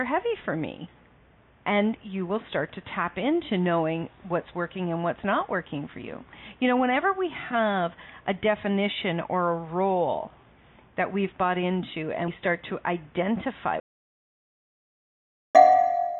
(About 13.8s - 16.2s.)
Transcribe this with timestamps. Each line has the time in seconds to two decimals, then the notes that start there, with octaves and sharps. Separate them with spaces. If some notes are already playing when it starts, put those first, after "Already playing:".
15.55 D#5 F5 F#5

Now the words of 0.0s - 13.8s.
or heavy for me? And you will start to tap into knowing what's working and what's not working for you. You know, whenever we have a definition or a role that we've bought into and we start to identify